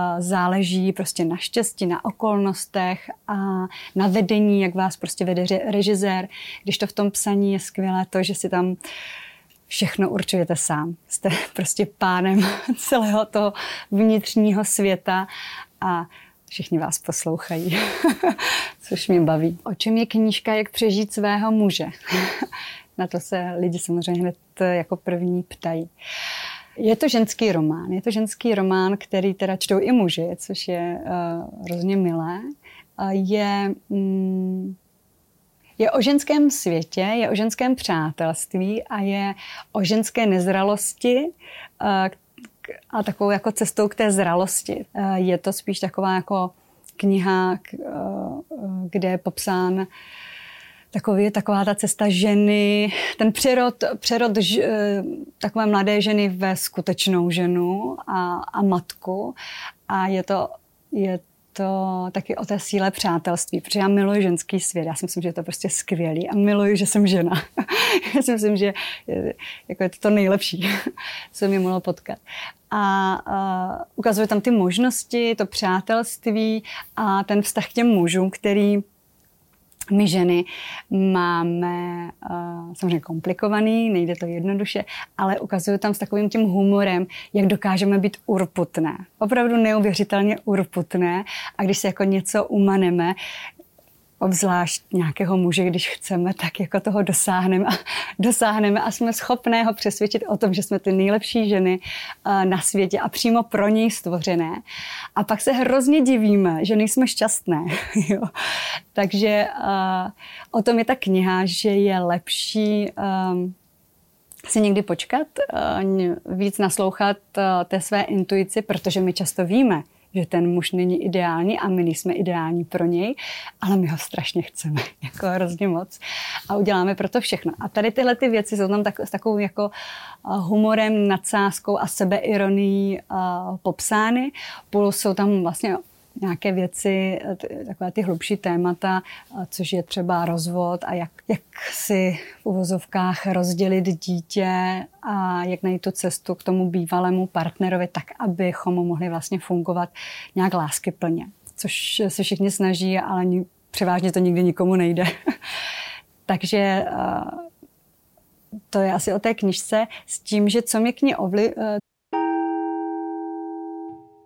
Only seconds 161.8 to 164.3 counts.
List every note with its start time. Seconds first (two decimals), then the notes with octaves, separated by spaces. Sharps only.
162.13 E4 G#4 G5 A#5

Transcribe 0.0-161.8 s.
záleží prostě na štěstí, na okolnostech a na vedení, jak vás prostě vede režisér. Když to v tom psaní je skvělé to, že si tam všechno určujete sám. Jste prostě pánem celého toho vnitřního světa a všichni vás poslouchají, což mě baví. O čem je knížka Jak přežít svého muže? Na to se lidi samozřejmě hned eh, jako první ptají. Je to ženský román. Je to ženský román, který teda čtou i muži, což je uh, hrozně milé. Uh, je, mm, Je o ženském světě, je o ženském přátelství a je o ženské nezralosti eh, a takovou jako cestou k té zralosti. Eh, je to spíš taková jako kniha, eh, kde je popsán takový, taková ta cesta ženy, ten přerod, přerod ž, takové mladé ženy ve skutečnou ženu a, a matku. A je to, je to taky o té síle přátelství, protože já miluji ženský svět. Já si myslím, že je to prostě skvělý a miluji, že jsem žena. já si myslím, že je, jako je to to nejlepší, co mi mohlo potkat. A uh, ukazuje tam ty možnosti, to přátelství a ten vztah k těm mužům, který my ženy máme uh, samozřejmě komplikovaný, nejde to jednoduše, ale ukazuju tam s takovým tím humorem, jak dokážeme být urputné. Opravdu neuvěřitelně urputné a když se jako něco umaneme, obzvlášť nějakého muže, když chceme, tak jako toho dosáhneme a, dosáhneme a jsme schopné ho přesvědčit o tom, že jsme ty nejlepší ženy uh, na světě a přímo pro něj stvořené. A pak se hrozně divíme, že nejsme šťastné. jo. Takže uh, o tom je ta kniha, že je lepší um, si někdy počkat, uh, víc naslouchat té své intuici, protože my často víme, že ten muž není ideální a my nejsme ideální pro něj, ale my ho strašně chceme, jako hrozně moc a uděláme pro to všechno. A tady tyhle ty věci jsou tam tak, s takovou jako humorem, nadsázkou a sebeironií uh, popsány. Plus jsou tam vlastně nějaké věci, takové ty hlubší témata, což je třeba rozvod a jak, jak si v uvozovkách rozdělit dítě a jak najít tu cestu k tomu bývalému partnerovi tak, abychom mohli vlastně fungovat nějak láskyplně. Což se všichni snaží, ale převážně to nikdy nikomu nejde. Takže to je asi o té knižce, s tím, že co mě, k ní ovliv, eh,